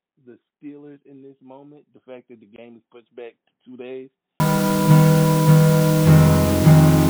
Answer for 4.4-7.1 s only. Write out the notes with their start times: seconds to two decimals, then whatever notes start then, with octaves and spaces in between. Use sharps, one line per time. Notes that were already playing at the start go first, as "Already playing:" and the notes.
Already playing: D#3 G3 B3
4.89 D#3 G3 B3
5.47 D#3 G3 B3
6.05 F1 F2 D#3 G#3 C4
6.64 F1 F2 D#3 G#3 C4